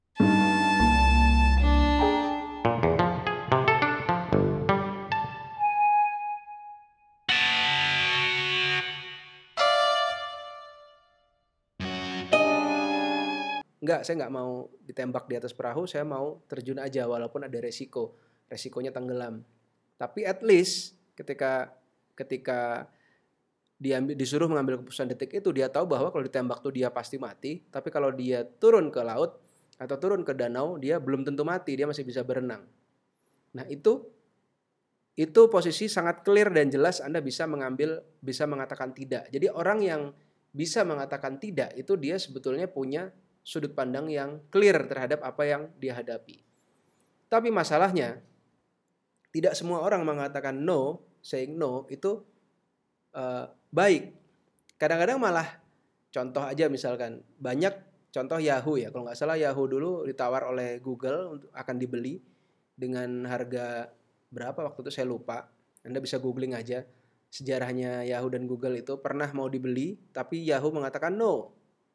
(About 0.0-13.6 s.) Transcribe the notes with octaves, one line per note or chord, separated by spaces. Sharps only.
G2 D#4 A5
C2 A#2
D4
G#4 G5 A#5
A#2
E2
F3
G#4
C3
A4
D4
F3
G1
G3
A5
G#5
F#4 A5
D5 E5 F5 D6
F#2 F#4
C#3 G3 D4 D#5 G#5